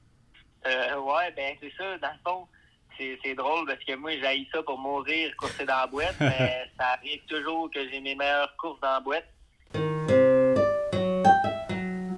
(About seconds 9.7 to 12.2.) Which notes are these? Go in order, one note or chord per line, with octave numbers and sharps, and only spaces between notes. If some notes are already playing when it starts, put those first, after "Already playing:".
D#3
C3
D5
F#3
G5
E5
F#3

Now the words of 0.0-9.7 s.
ouais, ben c'est ça. Dans le fond, c'est, drôle parce que moi, j'ai ça pour mourir, courser dans la boîte, mais ça arrive toujours que j'ai mes meilleures courses dans la boîte.